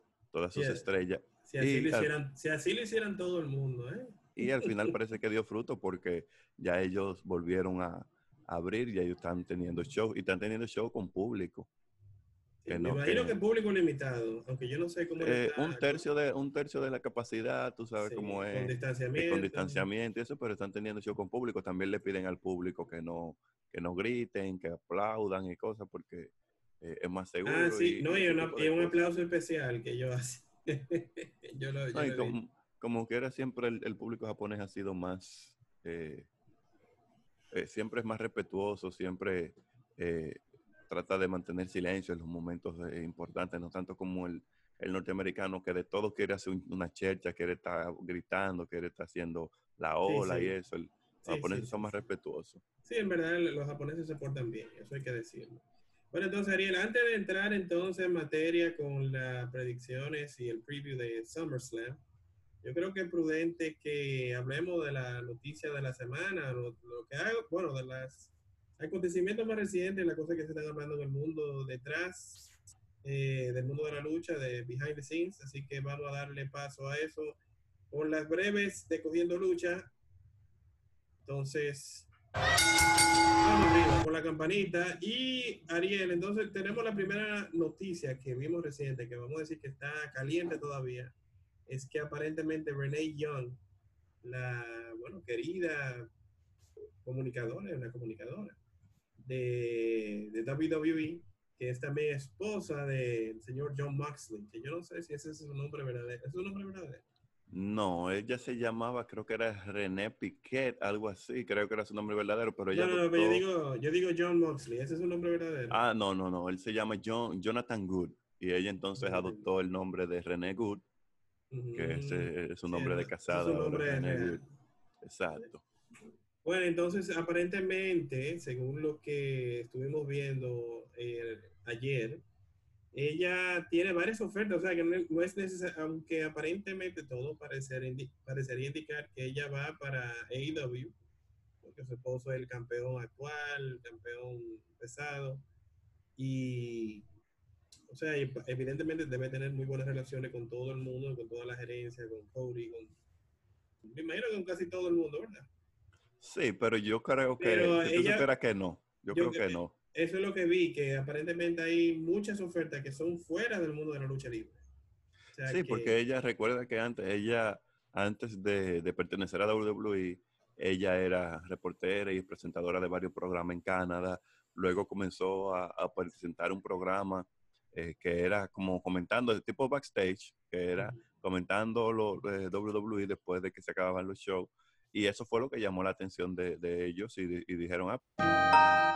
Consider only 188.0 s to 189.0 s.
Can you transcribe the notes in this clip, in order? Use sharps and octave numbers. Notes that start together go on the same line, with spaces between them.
F#2 E3 D#5 G5
A#5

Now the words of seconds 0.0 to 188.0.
todas sus Yeah. estrellas. Si así, Y, lo al- hicieran, si así lo hicieran todo el mundo, ¿eh? Y al final parece que dio fruto porque ya ellos volvieron a, a abrir y ellos están teniendo show y están teniendo show con público. Sí, Que me no, imagino que- que, público limitado, aunque yo no sé cómo Eh, está, un tercio de un tercio de la capacidad, tú sabes sí, cómo con es. distanciamiento. eh, con distanciamiento y eso, pero están teniendo show con público. También le piden al público que no, que no griten, que aplaudan y cosas, porque eh, es más seguro. Ah, sí, no, y, ese una- y un aplauso especial que yo hace. yo lo, yo No, y lo vi. como, como quiera, siempre el, el público japonés ha sido más, eh, eh, siempre es más respetuoso, siempre eh, trata de mantener silencio en los momentos eh, importantes, no tanto como el, el norteamericano que de todo quiere hacer un- una chercha, quiere estar gritando, quiere estar haciendo la ola sí. y eso. El- Sí, los japoneses son más respetuosos. Sí, en verdad los japoneses se portan bien, eso hay que decirlo. Bueno, entonces Ariel, antes de entrar entonces en materia con las predicciones y el preview de SummerSlam, yo creo que es prudente que hablemos de la noticia de la semana, lo, lo que hago, bueno, de los acontecimientos más recientes, las cosas que se están hablando en el mundo detrás eh, del mundo de la lucha, de behind the scenes, así que vamos a darle paso a eso con las breves de Cogiendo Lucha. Entonces, Con la campanita. Y Ariel, entonces tenemos la primera noticia que vimos reciente, que vamos a decir que está caliente todavía, es que aparentemente Renee Young, la, bueno, querida comunicadora, una comunicadora de, de WWE, que es también esposa del señor John Moxley, que yo no sé si ese es su nombre verdadero. ¿Es su nombre verdadero? No, ella se llamaba, creo que era René Piquet, algo así, creo que era su nombre verdadero, pero ella No, no, no, pero yo digo, yo digo John Moxley, ese es su nombre verdadero. Ah, no, no, no, él se llama John, Jonathan Good y ella entonces adoptó el nombre de René Good, que ese es su Sí, nombre de ese es su nombre René. Good. Exacto. Bueno, entonces aparentemente, según lo que estuvimos viendo eh, ayer, ella tiene varias ofertas, o sea que no, es necesario, aunque aparentemente todo parecer indi- parecería indicar que ella va para AEW, porque su esposo es el campeón actual, el campeón pesado, y, o sea, evidentemente debe tener muy buenas relaciones con todo el mundo, con toda la gerencia, con Cody, con, me imagino que con casi todo el mundo, ¿verdad? Sí, pero yo creo que, Pero si ella- que no, yo, yo creo que- que no. Eso es lo que vi, que aparentemente hay muchas ofertas que son fuera del mundo de la lucha libre. O sea Sí, que- porque ella recuerda que antes, ella, antes de, de pertenecer a WWE, ella era reportera y presentadora de varios programas en Canadá. Luego comenzó a, a presentar un programa eh, que era como comentando, el tipo backstage, que era comentando lo de WWE después de que se acababan los shows. Y eso fue lo que llamó la atención de, de ellos y, y dijeron, ah,